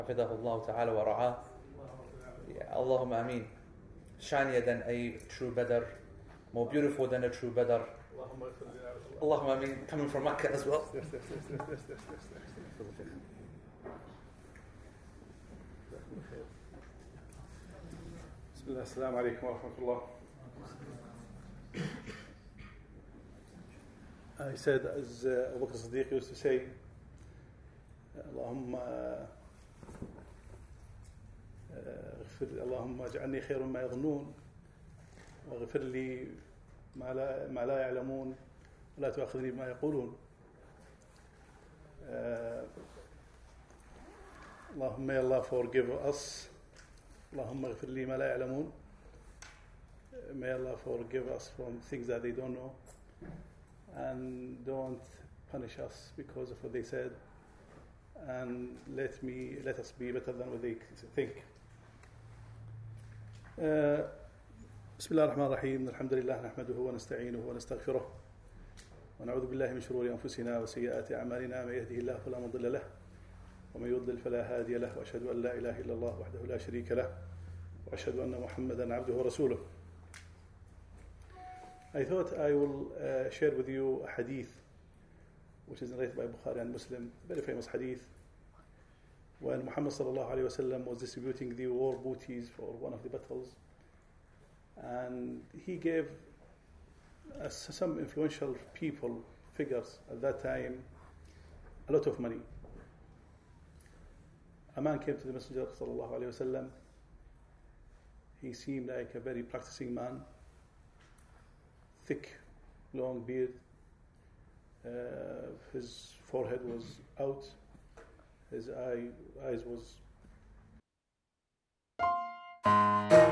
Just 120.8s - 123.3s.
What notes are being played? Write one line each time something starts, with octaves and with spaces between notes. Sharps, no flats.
F5 C6
G#2 C6
D#2 A#2 E3 D#5